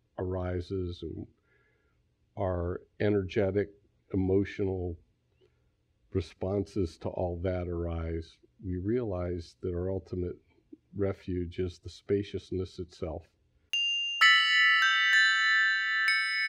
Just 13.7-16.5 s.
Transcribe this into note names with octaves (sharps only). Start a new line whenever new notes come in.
F7
E6 A6 B6 C#7 F#7
G6
A6
C#7